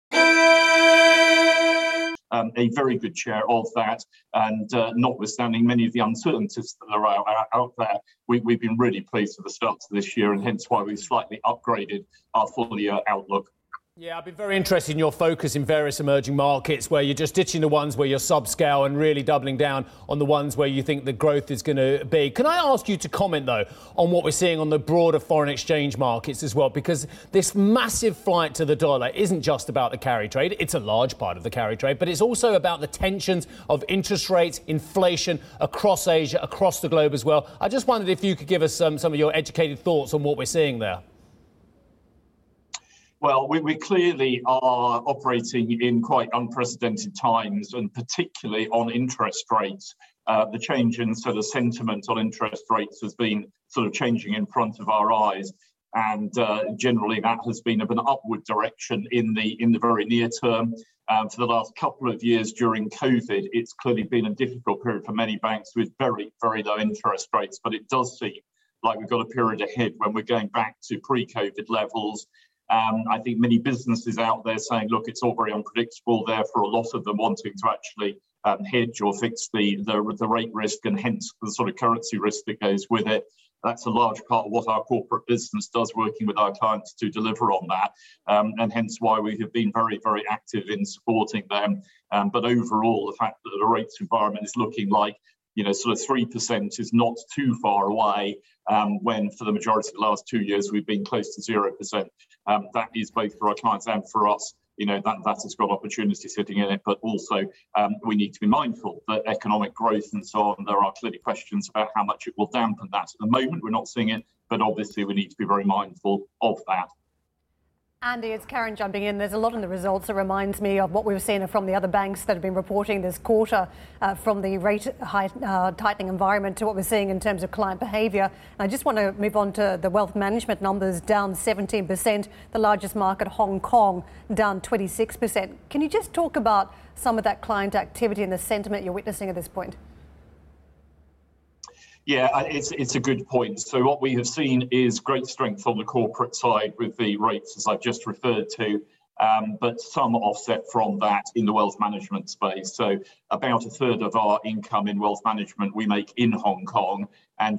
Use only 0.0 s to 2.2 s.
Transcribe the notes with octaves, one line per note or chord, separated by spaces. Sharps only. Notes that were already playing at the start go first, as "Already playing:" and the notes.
E4 G6 D7